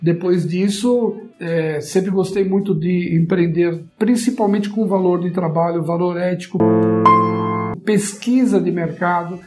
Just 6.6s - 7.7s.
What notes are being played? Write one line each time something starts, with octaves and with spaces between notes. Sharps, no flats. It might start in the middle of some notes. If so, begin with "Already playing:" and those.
Already playing: A2 F3 A3
C6